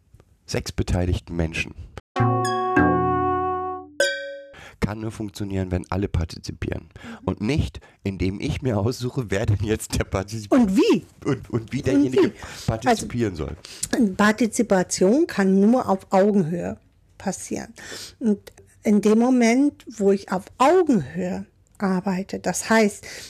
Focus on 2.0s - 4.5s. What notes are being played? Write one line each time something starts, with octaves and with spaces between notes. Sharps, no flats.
A#2 C4 F#4
G#6
F2 B2 D4
C#5 G#6 A#6 D7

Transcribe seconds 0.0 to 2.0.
sechs beteiligten Menschen